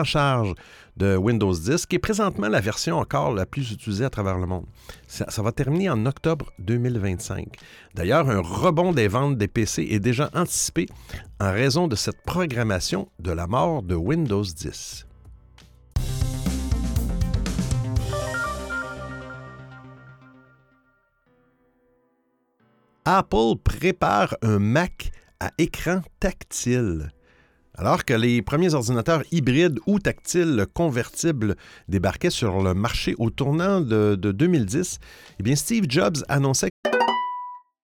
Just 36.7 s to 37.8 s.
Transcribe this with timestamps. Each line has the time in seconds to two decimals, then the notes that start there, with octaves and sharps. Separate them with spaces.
36.85 D5
36.93 B4
37.00 A#5
37.08 B5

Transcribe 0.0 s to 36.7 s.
charge de Windows 10, qui est présentement la version encore la plus utilisée à travers le monde. Ça, va terminer en octobre 2025. D'ailleurs, un rebond des ventes des PC est déjà anticipé en raison de cette programmation de la mort de Windows 10. Apple prépare un Mac à écran tactile. Alors que les premiers ordinateurs hybrides ou tactiles convertibles débarquaient sur le marché au tournant de, de 2010, eh Steve Jobs annonçait